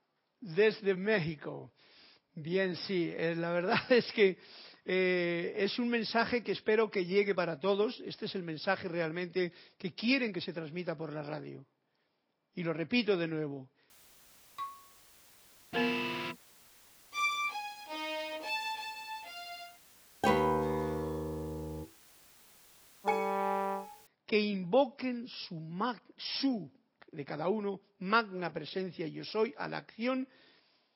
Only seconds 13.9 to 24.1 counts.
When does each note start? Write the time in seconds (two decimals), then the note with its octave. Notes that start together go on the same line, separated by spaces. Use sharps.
14.58 C#6
15.73 F3 B3 E4 A#4 F5
17.14 D6
17.51 G#5
17.89 D#4
18.44 A5
18.78 A5
19.26 F5
20.24 D#2 B4 C#5 G5
23.07 G3 A4 G#5 C#7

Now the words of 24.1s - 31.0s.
que invoquen su, su de cada uno, magna presencia yo soy, a la acción